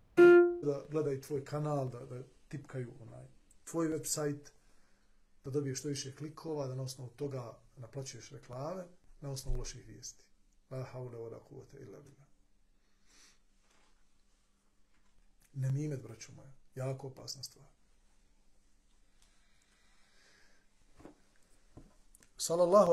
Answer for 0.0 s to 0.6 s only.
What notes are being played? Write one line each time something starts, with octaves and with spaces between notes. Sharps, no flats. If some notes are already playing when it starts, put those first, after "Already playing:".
F4